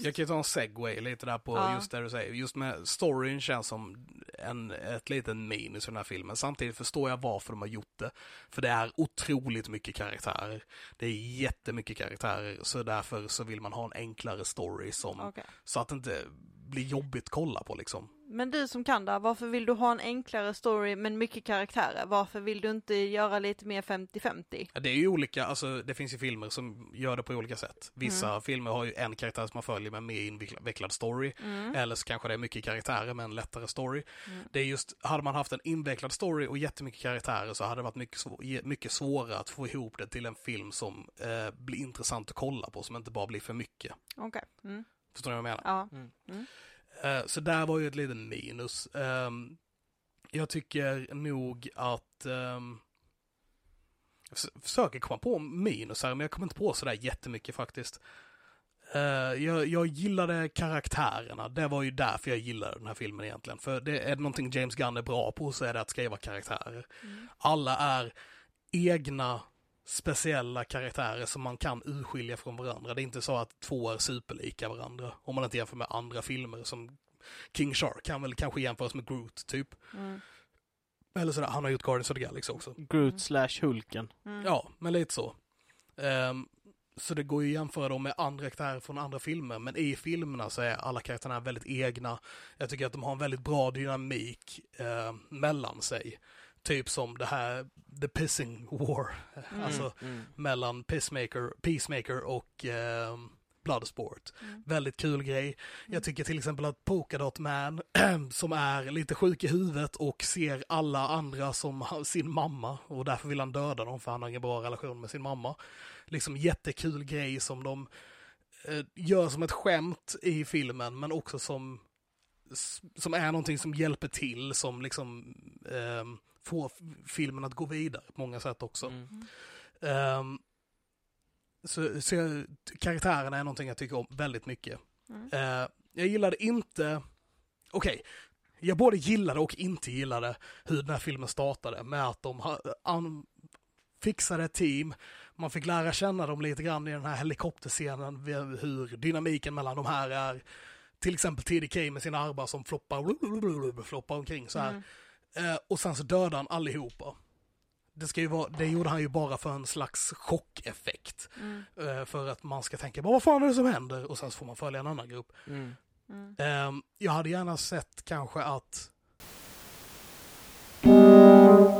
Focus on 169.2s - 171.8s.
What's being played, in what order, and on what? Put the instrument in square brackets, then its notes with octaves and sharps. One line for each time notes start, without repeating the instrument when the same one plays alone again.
[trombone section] G3 G#3 [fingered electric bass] B3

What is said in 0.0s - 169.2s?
Jag kan ju ta en segway lite där på Ja. just det du säger. Just med storyn känns som en, ett liten minus i den här filmen. Samtidigt förstår jag varför de har gjort det. För det är otroligt mycket karaktärer. Det är jättemycket karaktärer. Så därför så vill man ha en enklare story som, Okej. så att det inte blir jobbigt att kolla på liksom. Men du som kan det, varför vill du ha en enklare story men mycket karaktärer? Varför vill du inte göra lite mer 50-50? Ja, Det är ju olika, alltså det finns ju filmer som gör det på olika sätt. Vissa filmer har ju en karaktär som man följer med mer invecklad story. Eller så kanske det är mycket karaktärer med en lättare story. Det är just, hade man haft en invecklad story och jättemycket karaktärer så hade det varit mycket, svår, mycket svårare att få ihop det till en film som eh, blir intressant att kolla på, som inte bara blir för mycket. Okej. Mm. Förstår ni vad jag menar? Ja. Eh, så där var ju ett litet minus. Ehm, jag tycker nog att ehm, jag förs- försöker komma på minus här, men jag kommer inte på sådär jättemycket faktiskt. Eh, jag, jag gillade karaktärerna, det var ju därför jag gillade den här filmen egentligen. För det är någonting James Gunn är bra på så är det att skriva karaktärer. Alla är egna speciella karaktärer som man kan urskilja från varandra. Det är inte så att två är superlika varandra. Om man inte jämför med andra filmer som King Shark kan väl kanske jämföras med Groot typ. Mm. Eller sådär, han har gjort Guardians of the Galaxy också. Groot slash Hulken. Mm. Ja, men lite så. Ehm, så det går ju att jämföra dem med andra karaktärer från andra filmer, men i filmerna så är alla karaktärerna väldigt egna. Jag tycker att de har en väldigt bra dynamik eh, mellan sig. Typ som det här The Pissing War, alltså Mm. mellan Peacemaker, Peacemaker och eh, Bloodsport. Mm. Väldigt kul grej. Jag tycker till exempel att Polkadot Man, som är lite sjuk i huvudet och ser alla andra som sin mamma och därför vill han döda dem för han har ingen bra relation med sin mamma. Liksom jättekul grej som de eh, gör som ett skämt i filmen men också som som är någonting som hjälper till, som liksom eh, får f- filmen att gå vidare på många sätt också. Mm. Ehm, så, så jag, karaktärerna är någonting jag tycker om väldigt mycket. Mm. Eh, jag gillade inte, okej, jag både gillade och inte gillade hur den här filmen startade med att de ha, an, fixade ett team, man fick lära känna dem lite grann i den här helikopterscenen, hur dynamiken mellan de här är, till exempel TDK med sina armar som floppar, floppar omkring så här. Mm. Eh, och sen så dödade han allihopa. Det, ska ju vara, det gjorde han ju bara för en slags chockeffekt. Mm. Eh, för att man ska tänka, vad fan är det som händer? Och sen så får man följa en annan grupp. Mm. Mm. Ehm, jag hade gärna sett kanske att,